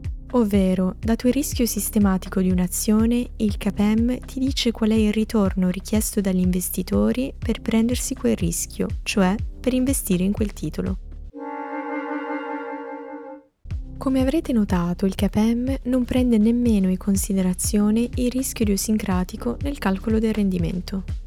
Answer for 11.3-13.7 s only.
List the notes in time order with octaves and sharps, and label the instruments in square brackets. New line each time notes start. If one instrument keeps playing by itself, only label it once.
[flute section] C#4 D4 A#4 C5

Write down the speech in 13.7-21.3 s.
Come avrete notato, il CAPEM non prende nemmeno in considerazione il rischio idiosincratico nel calcolo del rendimento.